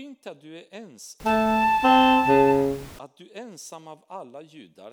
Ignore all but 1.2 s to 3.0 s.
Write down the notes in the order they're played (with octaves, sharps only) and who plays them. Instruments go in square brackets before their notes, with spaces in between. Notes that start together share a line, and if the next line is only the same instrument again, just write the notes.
[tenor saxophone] A3 [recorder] A5
[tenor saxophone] C4
C#3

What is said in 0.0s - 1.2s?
inte att du, är ens,